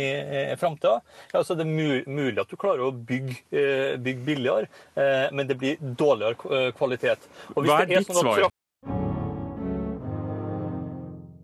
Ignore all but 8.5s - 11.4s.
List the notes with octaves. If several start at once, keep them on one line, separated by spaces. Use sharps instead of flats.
G#1 E2 A2 D3 F#3 C#4
C#2 F#3 A3 C#4
F2 G#2 C3 D#3 C4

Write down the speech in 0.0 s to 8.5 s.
i, i framtida, ja, så er det mulig at du klarer å bygge, eh, bygge billigere, men det blir dårligere kvalitet. Hva er, er sånn svar?